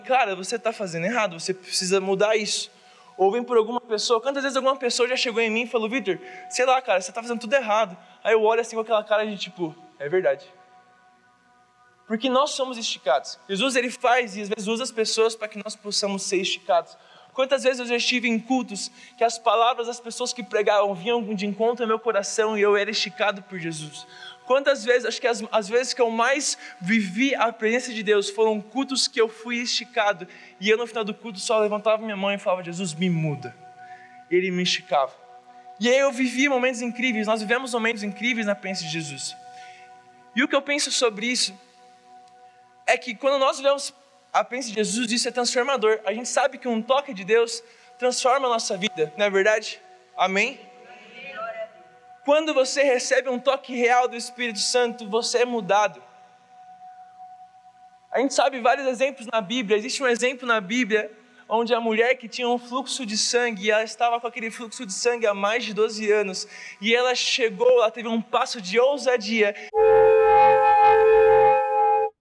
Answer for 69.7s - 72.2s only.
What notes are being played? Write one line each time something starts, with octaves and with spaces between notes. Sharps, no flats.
A4 C5 G#5